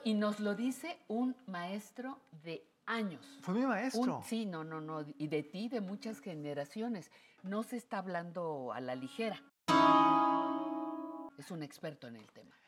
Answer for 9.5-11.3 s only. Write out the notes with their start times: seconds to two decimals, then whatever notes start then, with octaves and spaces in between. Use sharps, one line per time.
9.68 C#4 D#4 E4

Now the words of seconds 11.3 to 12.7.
Es un experto en el tema.